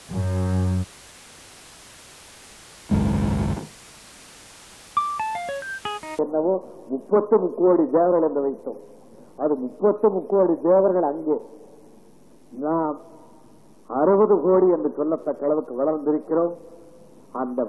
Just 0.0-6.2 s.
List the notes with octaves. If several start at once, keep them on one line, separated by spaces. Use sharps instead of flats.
F#2
G#1 C#2 F#2 G#3
D6
A5
F5
C#5
G6
G#4
D#4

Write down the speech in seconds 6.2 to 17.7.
என்னவோ முப்பத்து முக்கோடி தேவர்கள் என்று வைத்தோம். அது முப்பத்து முக்கோடி தேவர்கள் அங்கே நாம் அறுபது கோடி என்று சொல்லத்தக்க அளவுக்கு வளர்ந்திருக்கிறோம். அந்த